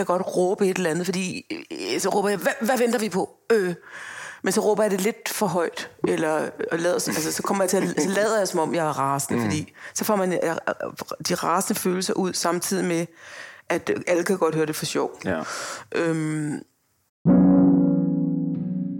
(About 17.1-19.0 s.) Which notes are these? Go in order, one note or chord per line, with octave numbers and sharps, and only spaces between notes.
E3 F#3 B3 C#4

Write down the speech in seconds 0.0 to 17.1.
jeg godt råbe et eller andet, fordi øh, så råber jeg, hvad, hvad venter vi på? Øh. Men så råber jeg det lidt for højt, eller og lader, altså, så, kommer jeg til at, så lader jeg, som om jeg er rasende, mm. fordi så får man øh, de rasende følelser ud, samtidig med, at alle kan godt høre det for sjov. Ja. Øhm,